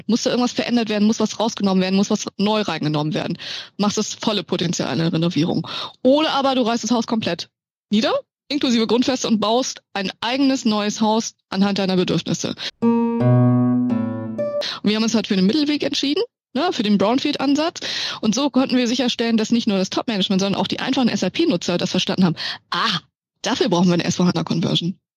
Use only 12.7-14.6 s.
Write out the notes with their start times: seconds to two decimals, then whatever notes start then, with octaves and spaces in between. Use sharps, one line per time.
12.82 A#3
13.20 B2
13.90 A2
14.38 D5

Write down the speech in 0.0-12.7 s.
Muss da irgendwas verändert werden? Muss was rausgenommen werden? Muss was neu reingenommen werden? Machst das volle Potenzial in der Renovierung. Oder aber du reißt das Haus komplett nieder, inklusive Grundfeste und baust ein eigenes neues Haus anhand deiner Bedürfnisse.